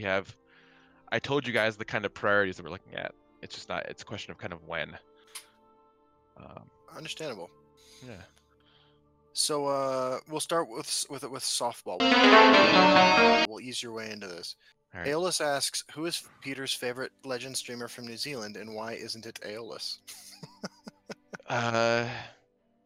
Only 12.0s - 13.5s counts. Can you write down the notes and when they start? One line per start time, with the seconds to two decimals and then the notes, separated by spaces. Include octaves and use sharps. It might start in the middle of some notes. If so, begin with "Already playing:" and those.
Already playing: A#3 C4
12.11 B3
12.23 G#3
12.32 A3
12.53 G3 D4
12.63 D#4
12.72 F#3 D4
12.96 F#3 D#4
13.17 A#3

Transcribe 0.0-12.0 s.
have. I told you guys the kind of priorities that we're looking at. It's just not. It's a question of kind of when. Um, Understandable. yeah. So uh, we'll start with with with softball.